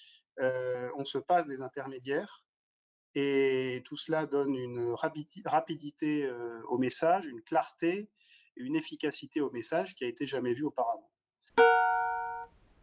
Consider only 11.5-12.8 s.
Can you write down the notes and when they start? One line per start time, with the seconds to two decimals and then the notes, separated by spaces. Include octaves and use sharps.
11.58 A#4 F#5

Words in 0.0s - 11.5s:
Euh, on se passe des intermédiaires et tout cela donne une rapidité euh, au message, une clarté et une efficacité au message qui a été jamais vue auparavant.